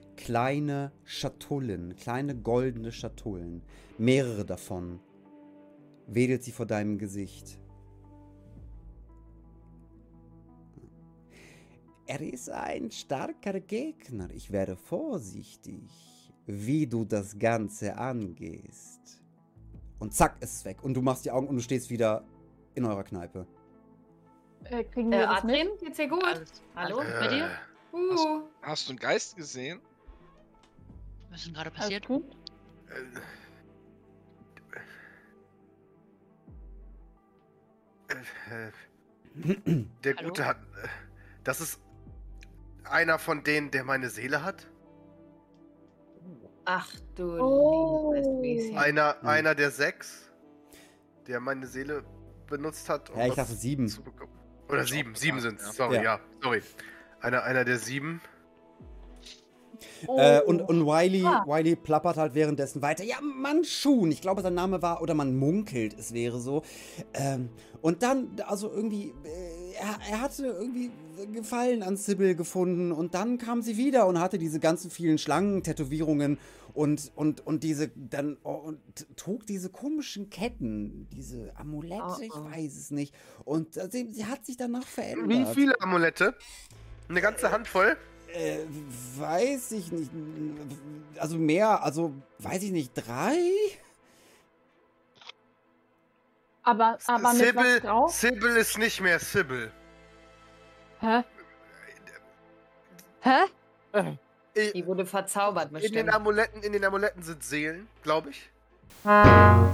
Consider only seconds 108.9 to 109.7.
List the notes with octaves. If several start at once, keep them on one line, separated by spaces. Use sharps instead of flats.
G#3
F#2 A#2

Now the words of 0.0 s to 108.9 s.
Kleine Schatullen, kleine goldene Schatullen. Mehrere davon. Wedelt sie vor deinem Gesicht. Er ist ein starker Gegner. Ich werde vorsichtig, wie du das Ganze angehst. Und zack, ist es weg. Und du machst die Augen und du stehst wieder in eurer Kneipe. Äh, kriegen Äh, wir das mit? Adrian, geht's dir gut? Alles, Hallo? alles gut bei dir? Uh, Hast du einen Geist gesehen? Was ist denn gerade Alles passiert? gut? äh, äh, der Hallo? Gute hat. Äh, das ist einer von denen, der meine Seele hat. ach du Oh. liebes. Einer, Hm. einer der sechs, der meine Seele benutzt hat. um Ja, ich dachte sieben. zu bekommen. Oder sieben, sieben sind ja. Sorry, Ja. ja. sorry. Einer, einer der sieben. Oh. Äh, und, und Wiley, Ah. Wiley plappert halt währenddessen weiter. Ja, Manschun. Ich glaube, sein Name war, oder man munkelt, es wäre so. Ähm, und dann, also irgendwie, äh, er, er hatte irgendwie Gefallen an Sybil gefunden. Und dann kam sie wieder und hatte diese ganzen vielen Schlangen, Tätowierungen und, und, und diese, dann, oh, und trug diese komischen Ketten, diese Amulette, Oh, ich oh. weiß es nicht. Und äh, sie, sie hat sich danach verändert. Wie viele Amulette? Eine ganze Handvoll? Äh, weiß ich nicht. Also mehr, also weiß ich nicht, drei? Aber, aber mit was Sybil, drauf? Sybil ist nicht mehr Sybil. Hä? Hä? I- Die wurde verzaubert In den. Amuletten, in den Amuletten sind Seelen, glaube ich.